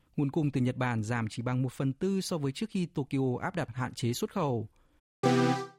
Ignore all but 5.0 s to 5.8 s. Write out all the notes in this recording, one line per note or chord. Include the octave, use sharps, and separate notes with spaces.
C3 E3 B3 G4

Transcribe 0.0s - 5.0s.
Nguồn cung từ Nhật Bản giảm chỉ bằng 1 phần tư so với trước khi Tokyo áp đặt hạn chế xuất khẩu